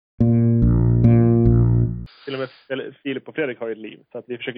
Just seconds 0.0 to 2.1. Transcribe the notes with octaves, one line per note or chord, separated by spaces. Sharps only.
A#2
A#1
A#2
A#1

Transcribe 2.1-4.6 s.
Till och med eller, Filip och Fredrik har ju ett liv, så att vi försöker